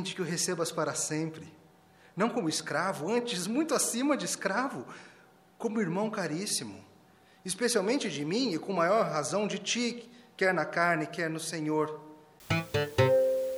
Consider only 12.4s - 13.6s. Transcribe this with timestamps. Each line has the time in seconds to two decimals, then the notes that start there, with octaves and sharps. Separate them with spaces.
12.50 E3
12.74 D3
12.98 C3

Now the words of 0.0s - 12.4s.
de que o recebas para sempre. Não como escravo, antes muito acima de escravo, como irmão caríssimo, especialmente de mim e com maior razão de ti, quer na carne, quer no Senhor.